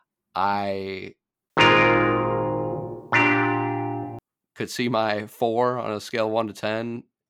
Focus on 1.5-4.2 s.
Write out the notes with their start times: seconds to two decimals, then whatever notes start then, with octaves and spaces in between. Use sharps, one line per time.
1.57 G#1 A#2 D#3 G#3 F4 A#4
3.12 A#2 D4 G4